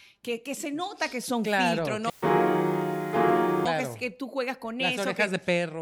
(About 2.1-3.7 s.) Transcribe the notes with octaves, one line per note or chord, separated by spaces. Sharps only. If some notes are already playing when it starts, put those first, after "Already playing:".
D#3 F#3 A#3 F4 G#4
D#3 F#3 A#3 F4 G#4